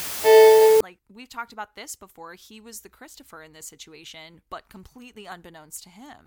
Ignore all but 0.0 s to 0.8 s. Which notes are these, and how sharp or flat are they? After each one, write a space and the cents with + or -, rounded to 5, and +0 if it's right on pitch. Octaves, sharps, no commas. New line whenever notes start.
A4 +0 E5 -35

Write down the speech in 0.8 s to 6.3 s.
Like, we've talked about this before. He was the Christopher in this situation, but completely unbeknownst to him.